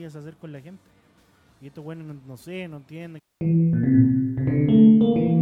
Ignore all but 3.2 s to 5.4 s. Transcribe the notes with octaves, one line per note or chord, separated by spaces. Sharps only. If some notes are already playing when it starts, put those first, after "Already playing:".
E3
A#2
C3
A#2
C3
D3
A3
A#3
E3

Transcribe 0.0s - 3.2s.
deshacer con la gente. Y esto, bueno, no, no sé, no entiende.